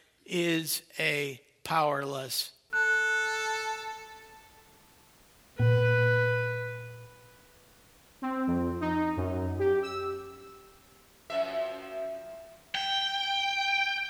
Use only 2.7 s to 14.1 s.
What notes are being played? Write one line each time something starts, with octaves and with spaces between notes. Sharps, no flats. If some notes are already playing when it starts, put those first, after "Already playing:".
A4 F#6
A#2 B4
C4
F2
D#4
F#2
G4
E6
F#2 F3 E5
G5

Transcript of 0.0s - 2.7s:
is a powerless